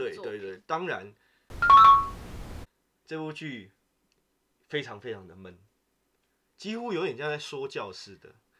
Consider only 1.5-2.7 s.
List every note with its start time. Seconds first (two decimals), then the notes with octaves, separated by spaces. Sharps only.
1.62 F6
1.70 C#6
1.77 E6
1.84 C#6